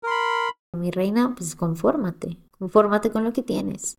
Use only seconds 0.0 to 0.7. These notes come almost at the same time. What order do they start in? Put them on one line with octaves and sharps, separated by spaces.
A#4 C6 B5